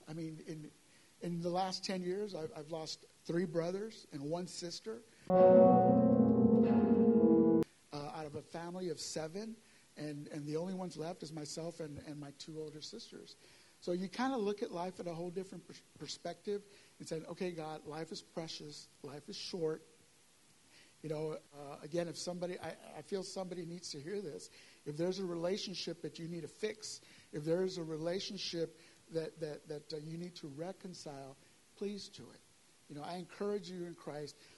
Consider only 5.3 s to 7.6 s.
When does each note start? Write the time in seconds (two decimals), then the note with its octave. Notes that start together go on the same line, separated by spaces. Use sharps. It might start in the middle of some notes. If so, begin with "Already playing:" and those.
Already playing: F#3
5.39 A3 B3
5.55 A3 B3
5.71 A3 B3
5.87 A#3 C4
6.03 A3 B3
6.19 G#3 A#3
6.35 G3 A3
6.51 A3 B3
6.67 G#3 A#3
6.83 G3 A3
7.15 E3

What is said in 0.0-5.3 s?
I mean, in in the last ten years, I've, I've lost three brothers and one sister